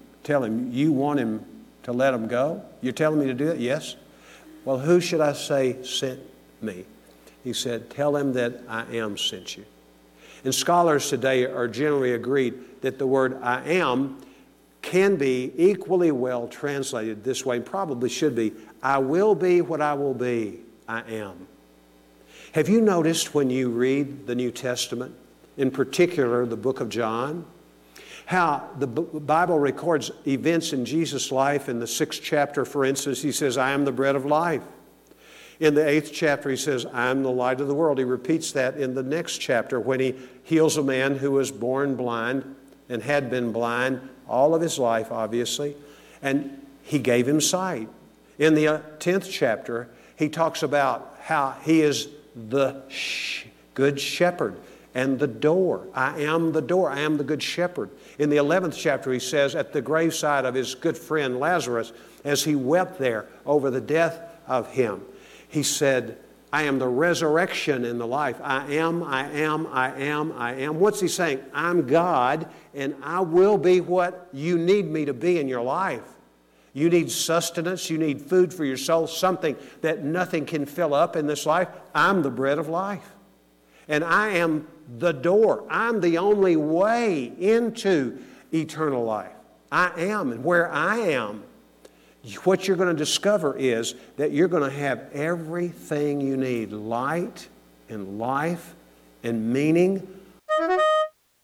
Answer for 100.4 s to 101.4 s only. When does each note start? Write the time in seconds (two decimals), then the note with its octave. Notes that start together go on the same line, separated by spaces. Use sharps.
100.50 D#5
100.59 E4
100.68 F#4
100.77 D#5